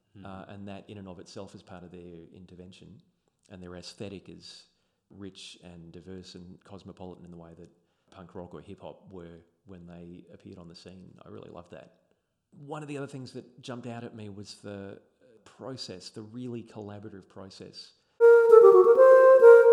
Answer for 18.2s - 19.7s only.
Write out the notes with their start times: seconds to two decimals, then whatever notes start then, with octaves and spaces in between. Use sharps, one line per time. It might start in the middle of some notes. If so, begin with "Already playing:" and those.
Already playing: A#4
18.50 A4
18.62 G4
18.73 F#4
18.85 A#4
18.97 C5
19.41 A#4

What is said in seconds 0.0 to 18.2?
mm. uh, and that in and of itself is part of their intervention, and their aesthetic is rich and diverse and cosmopolitan in the way that punk rock or hip hop were when they appeared on the scene. I really loved that. One of the other things that jumped out at me was the process, the really collaborative process.